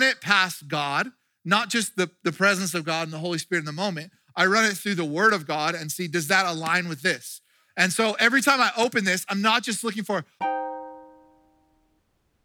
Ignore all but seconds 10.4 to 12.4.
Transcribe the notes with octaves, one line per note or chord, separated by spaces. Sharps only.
D#4 C5 G5 A#5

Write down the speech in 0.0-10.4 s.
it past God, not just the, the presence of God and the Holy Spirit in the moment. I run it through the Word of God and see, does that align with this? And so every time I open this, I'm not just looking for,